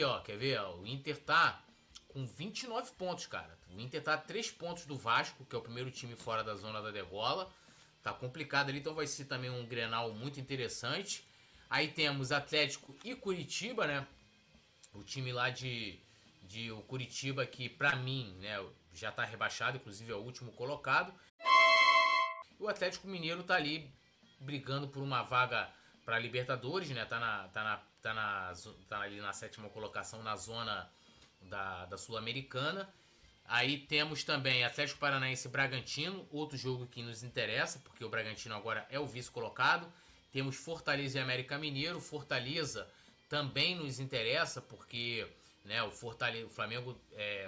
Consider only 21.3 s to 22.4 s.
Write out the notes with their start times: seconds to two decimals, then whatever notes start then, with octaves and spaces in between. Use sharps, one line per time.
21.46 E5 C6 C#6 C7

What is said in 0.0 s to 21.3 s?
ó. Quer ver? O Inter tá com 29 pontos, cara. O Inter tá a 3 pontos do Vasco, que é o primeiro time fora da zona da degola. Tá complicado ali, então vai ser também um Grenal muito interessante. Aí temos Atlético e Curitiba, né? O time lá de, de o Curitiba, que para mim né, já está rebaixado, inclusive é o último colocado.